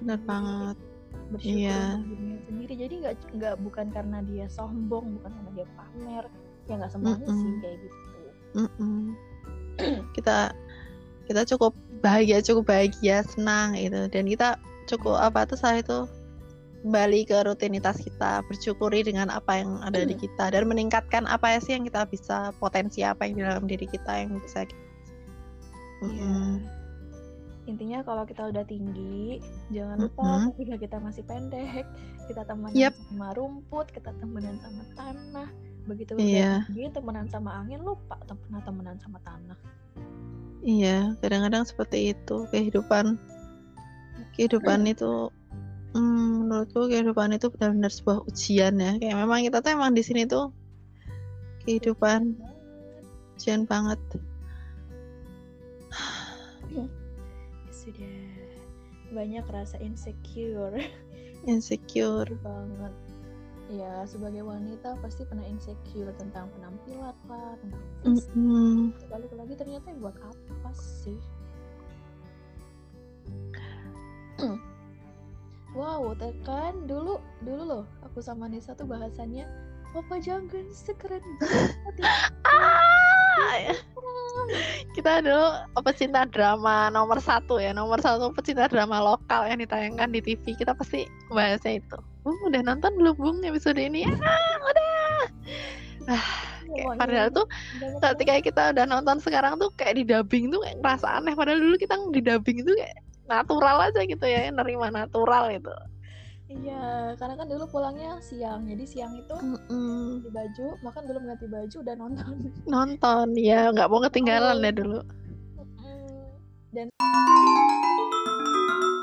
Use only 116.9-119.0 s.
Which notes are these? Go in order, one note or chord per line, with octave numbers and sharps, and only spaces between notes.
C4 B5
C4 B5
E4 C6
A#5
G4 A5
D4 G#5
D4 A#5
F4 B5
A4
A4 E6
B3 E6
D4
E6
F#4 D#6
B3 F6
B3 E6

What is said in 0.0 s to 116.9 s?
benar sendiri, banget bersyukur Iya. dirinya sendiri. Jadi nggak nggak bukan karena dia sombong, bukan karena dia pamer, ya nggak semuanya Mm-mm. sih kayak gitu. Mm-mm. kita kita cukup bahagia cukup bahagia senang gitu dan kita cukup apa tuh saya itu kembali ke rutinitas kita bersyukuri dengan apa yang ada di kita dan meningkatkan apa ya sih yang kita bisa potensi apa yang di dalam diri kita yang bisa kita Iya. Mm, Intinya kalau kita udah tinggi, jangan lupa Mm-mm. ketika kita masih pendek, kita temenan Yep. sama rumput, kita temenan sama tanah. Begitu Iya. udah tinggi, temenan sama angin, lupa tem- pernah temenan sama tanah. Iya kadang-kadang seperti itu kehidupan. Kehidupan itu hmm, menurutku kehidupan itu benar-benar sebuah ujian ya. Kayak memang kita tuh emang di sini tuh kehidupan ujian banget. Ya sudah banyak rasa insecure. Insecure. Banget. Ya, sebagai wanita pasti pernah insecure tentang penampilan lah, tentang fisik. Mm-mm. Balik lagi ternyata yang buat apa sih? wow, tekan dulu dulu loh aku sama Nisa tuh bahasannya Papa jangan sekeren banget ya. Ah, kita dulu pecinta drama nomor satu ya nomor satu pecinta drama lokal yang ditayangkan di TV kita pasti bahasnya itu "Bung, udah nonton belum bung episode ini ah udah ah, kayak Pokoknya padahal tuh banget ketika kita udah nonton sekarang tuh kayak di dubbing tuh kayak ngerasa aneh padahal dulu kita di dubbing tuh kayak natural aja gitu ya nerima natural gitu Iya, karena kan dulu pulangnya siang. Jadi siang itu Mm-mm. ganti baju, makan belum ganti baju udah nonton. nonton ya nggak mau ketinggalan Oh. ya dulu. Dan